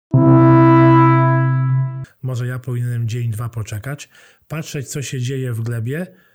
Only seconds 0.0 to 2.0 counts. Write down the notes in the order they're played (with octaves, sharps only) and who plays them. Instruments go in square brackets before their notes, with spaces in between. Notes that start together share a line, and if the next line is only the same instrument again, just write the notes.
[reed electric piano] C3 [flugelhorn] E4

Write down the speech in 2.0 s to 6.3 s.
może ja powinienem dzień, dwa poczekać, patrzeć, co się dzieje w glebie,